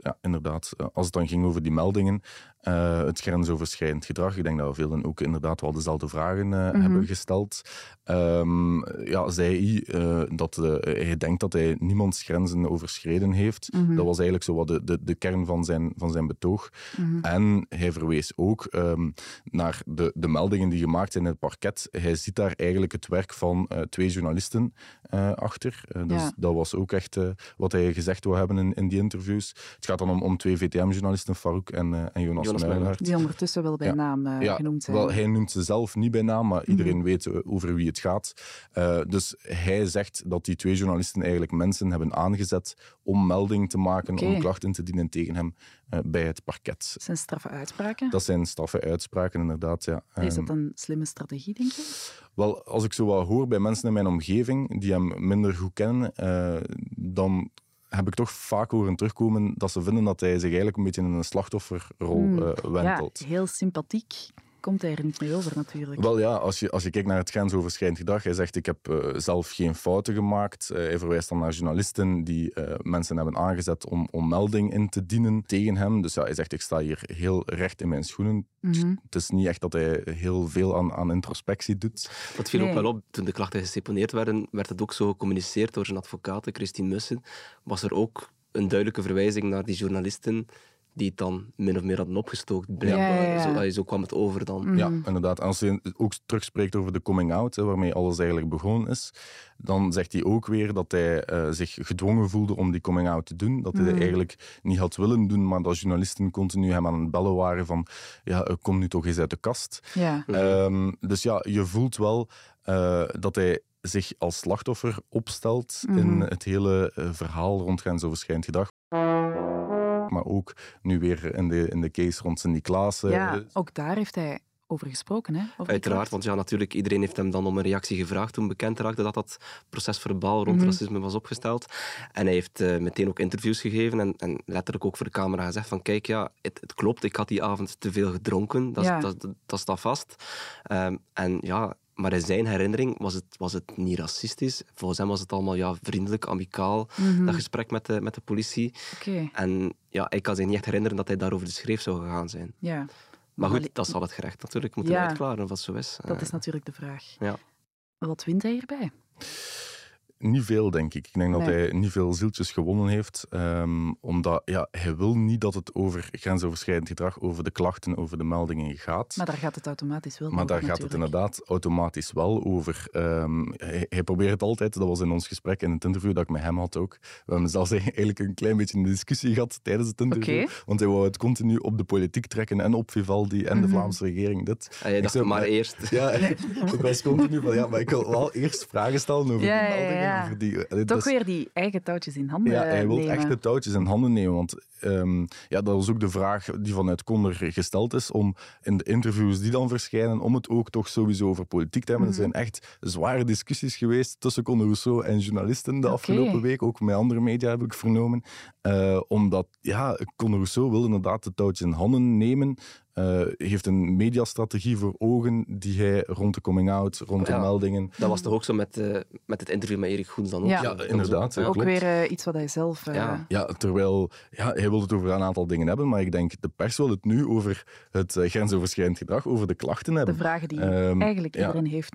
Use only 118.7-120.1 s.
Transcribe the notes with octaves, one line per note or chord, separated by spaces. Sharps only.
E3
F2
G#3